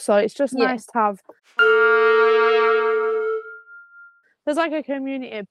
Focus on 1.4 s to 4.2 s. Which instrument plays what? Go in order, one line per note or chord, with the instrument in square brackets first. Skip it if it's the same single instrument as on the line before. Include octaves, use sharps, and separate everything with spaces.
[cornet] A#3 [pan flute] A4 [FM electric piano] F6